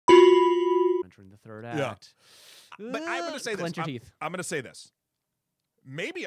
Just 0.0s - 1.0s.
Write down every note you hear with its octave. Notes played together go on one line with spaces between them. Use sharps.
F4 F#4 B5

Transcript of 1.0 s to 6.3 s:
entering the third act. but I'm going to say Clench this. your I'm, teeth. I'm going to say this. Maybe